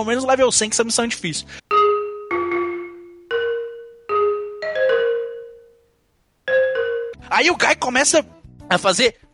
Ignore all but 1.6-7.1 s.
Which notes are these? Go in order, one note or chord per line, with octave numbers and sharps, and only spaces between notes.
G#4
F4
F4
A#4
G#4
D#5
C5
A#4
C5
A#4